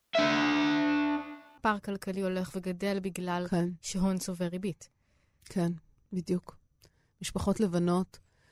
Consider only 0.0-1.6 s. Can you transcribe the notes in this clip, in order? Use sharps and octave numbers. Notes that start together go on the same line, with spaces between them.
D4 E5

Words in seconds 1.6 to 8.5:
פער כלכלי הולך וגדל בגלל כן, שהון צובר ריבית. כן, בדיוק. משפחות לבנות,